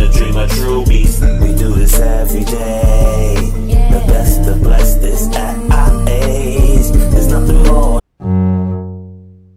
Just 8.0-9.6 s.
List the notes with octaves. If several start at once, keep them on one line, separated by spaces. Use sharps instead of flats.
F#2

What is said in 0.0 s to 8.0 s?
the dream a true beast. We do this every day. The best of blessed is at age. There's nothing more